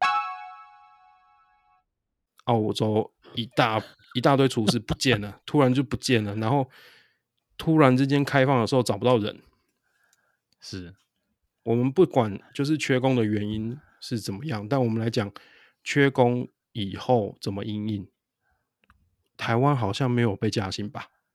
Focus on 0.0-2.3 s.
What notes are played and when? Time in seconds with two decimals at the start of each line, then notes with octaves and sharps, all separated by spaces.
0.02 F#5 G#5 C#6 E6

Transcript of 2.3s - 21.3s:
澳洲一大一大堆厨师不见了，突然就不见了，然后突然之间开放的时候找不到人。是我们不管就是缺工的原因是怎么样，但我们来讲缺工以后怎么因应。台湾好像没有被加薪吧？